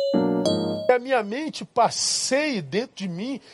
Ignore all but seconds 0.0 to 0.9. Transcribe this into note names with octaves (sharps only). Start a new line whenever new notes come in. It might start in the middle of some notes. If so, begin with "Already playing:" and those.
Already playing: C#5
B2 F#3 A#3 D4
G#2 F3 A#3 D#4 D#5